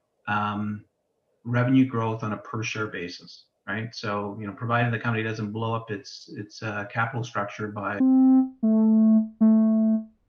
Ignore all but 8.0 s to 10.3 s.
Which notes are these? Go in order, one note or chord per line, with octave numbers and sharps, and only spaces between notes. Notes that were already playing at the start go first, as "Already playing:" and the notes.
Already playing: C4
A3
A3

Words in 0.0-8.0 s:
um, revenue growth on a per share basis, right? So, you know, provided the company doesn't blow up its its uh, capital structure by